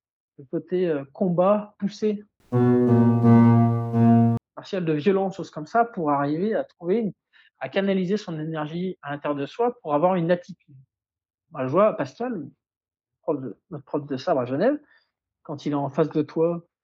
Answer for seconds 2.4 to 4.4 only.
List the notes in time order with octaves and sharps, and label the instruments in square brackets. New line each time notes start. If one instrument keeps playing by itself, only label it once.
[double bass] B2
A#2
A#2
A#2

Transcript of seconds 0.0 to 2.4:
le côté euh, combat poussé,